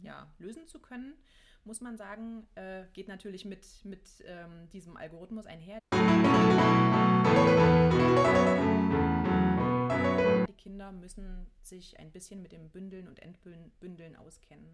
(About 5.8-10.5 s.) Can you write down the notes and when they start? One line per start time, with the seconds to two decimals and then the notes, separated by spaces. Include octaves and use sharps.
5.92 A2 F#3 A3 F#4
6.08 E4
6.24 B2 F#3 A3 C#4
6.34 E4
6.41 A4
6.50 F#4
6.58 B2 F#3 A3 E4
6.91 B2 F#3 A3
7.24 A2 E3 B3 A4
7.36 C#5
7.47 B4
7.57 E2 E3 B3 A4
7.90 B3 F#4
7.95 B2 E4
8.08 F#4
8.17 C#5
8.24 F#2 F#3 B3 E5
8.35 C#5
8.47 E5
8.58 F#2 C#3 A3
8.90 E2 C#3 A3
9.24 E2 C#3 F#3 A3
9.57 B2 B3
9.90 F#2 F#3 B3 E5
10.04 C#5
10.18 B4
10.24 A2 F#3 A3